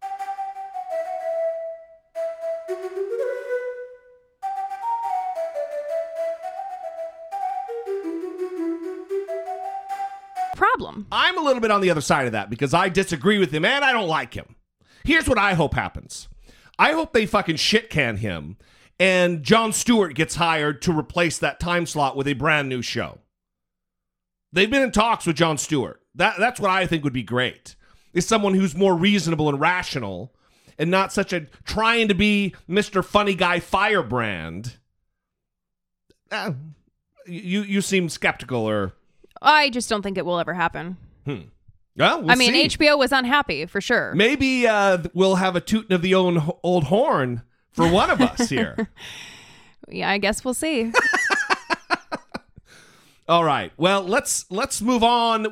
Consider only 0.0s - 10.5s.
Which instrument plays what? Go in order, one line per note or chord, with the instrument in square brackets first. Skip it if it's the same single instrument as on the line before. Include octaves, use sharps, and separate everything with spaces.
[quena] G5
G5
G5
G5
F#5
E5
F#5
E5
E5
E5
F#4
F#4
G4
A#4
C#5
B4
G5
G5
G5
A#5
G5
F#5
E5
D5
D5
E5
E5
F#5
G5
F#5
E5
E5
G5
F#5
G5
A#4
G4
E4
F#4
F#4
E4
F#4
G4
E5
F#5
G5
G5
F#5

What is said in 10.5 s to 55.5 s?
problem. I'm a little bit on the other side of that because I disagree with him and I don't like him. Here's what I hope happens. I hope they fucking shit can him and Jon Stewart gets hired to replace that time slot with a brand new show. They've been in talks with Jon Stewart. That that's what I think would be great. Is someone who's more reasonable and rational and not such a trying to be Mr. Funny Guy Firebrand. Uh, you you seem skeptical or I just don't think it will ever happen. hmm. Well, we'll I mean, see. HBO was unhappy for sure. Maybe uh, we'll have a tooting of the own old horn for one of us here. Yeah, I guess we'll see. All right. Well, let's let's move on.